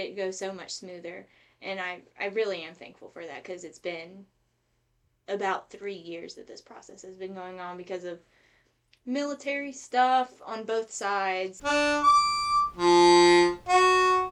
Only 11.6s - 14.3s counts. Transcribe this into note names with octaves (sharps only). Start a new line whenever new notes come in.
D4
D6
F3
F#4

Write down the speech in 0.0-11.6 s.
it go so much smoother, and I I really am thankful for that because it's been about three years that this process has been going on because of military stuff on both sides